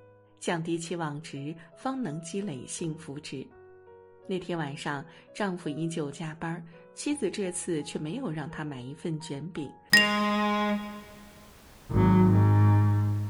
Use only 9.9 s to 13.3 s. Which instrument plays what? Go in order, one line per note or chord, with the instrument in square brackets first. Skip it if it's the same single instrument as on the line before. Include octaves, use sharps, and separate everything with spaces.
[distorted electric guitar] G#3 [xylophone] A#6 F7
[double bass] G#1 F#3
G#2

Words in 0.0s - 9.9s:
降低期望值，方能积累幸福值。那天晚上，丈夫依旧加班，妻子这次却没有让他买一份卷饼。